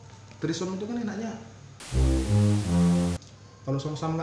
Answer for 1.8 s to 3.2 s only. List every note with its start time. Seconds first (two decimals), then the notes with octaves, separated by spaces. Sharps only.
1.94 C2
2.28 G#2
2.66 F2